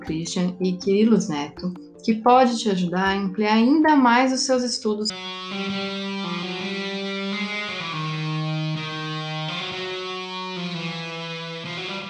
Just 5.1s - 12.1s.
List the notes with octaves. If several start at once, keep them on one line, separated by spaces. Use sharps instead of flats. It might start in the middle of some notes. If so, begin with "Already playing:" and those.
Already playing: F#3
G3
G3
F3
F#3
G3
G#3
F#3
E3
D#3
D#3
F3
F#3
F#3
F3
E3
F3
F#3
G3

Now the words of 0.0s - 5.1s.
Christian e Quirilos Neto que pode te ajudar a ampliar ainda mais os seus estudos